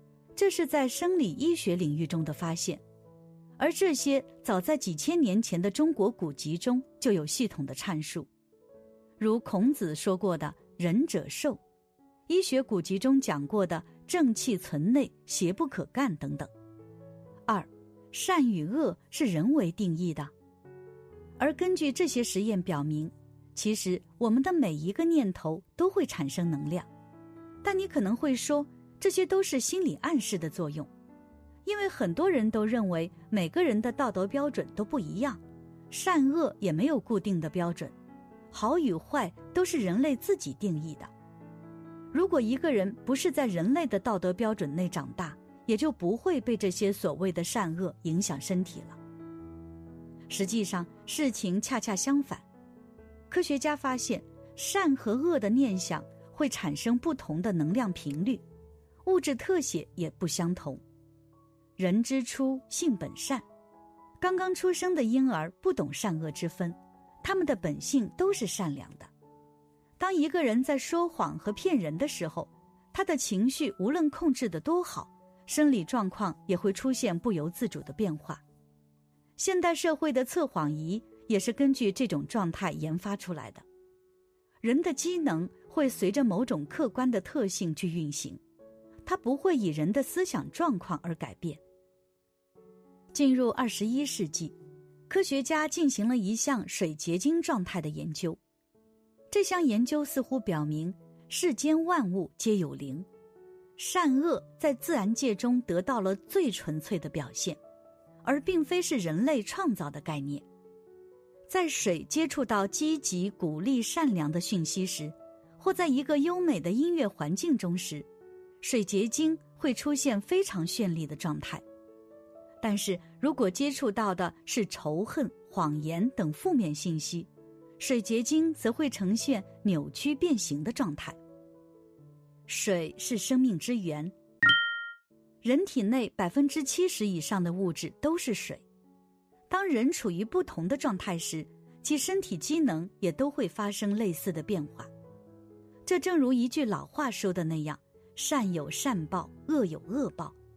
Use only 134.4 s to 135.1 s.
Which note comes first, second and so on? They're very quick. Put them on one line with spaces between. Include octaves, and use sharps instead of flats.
A#6 F6 G7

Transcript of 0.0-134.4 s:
这是在生理医学领域中的发现，而这些早在几千年前的中国古籍中就有系统的阐述，如孔子说过的“仁者寿”，医学古籍中讲过的。正气存内，邪不可干等等。二，善与恶是人为定义的，而根据这些实验表明，其实我们的每一个念头都会产生能量。但你可能会说，这些都是心理暗示的作用，因为很多人都认为每个人的道德标准都不一样，善恶也没有固定的标准，好与坏都是人类自己定义的。如果一个人不是在人类的道德标准内长大，也就不会被这些所谓的善恶影响身体了。实际上，事情恰恰相反。科学家发现，善和恶的念想会产生不同的能量频率，物质特写也不相同。人之初，性本善。刚刚出生的婴儿不懂善恶之分，他们的本性都是善良的。当一个人在说谎和骗人的时候，他的情绪无论控制的多好，生理状况也会出现不由自主的变化。现代社会的测谎仪也是根据这种状态研发出来的。人的机能会随着某种客观的特性去运行，它不会以人的思想状况而改变。进入二十一世纪，科学家进行了一项水结晶状态的研究。这项研究似乎表明，世间万物皆有灵，善恶在自然界中得到了最纯粹的表现，而并非是人类创造的概念。在水接触到积极、鼓励、善良的讯息时，或在一个优美的音乐环境中时，水结晶会出现非常绚丽的状态。但是如果接触到的是仇恨、谎言等负面信息，水结晶则会呈现扭曲变形的状态。水是生命之源，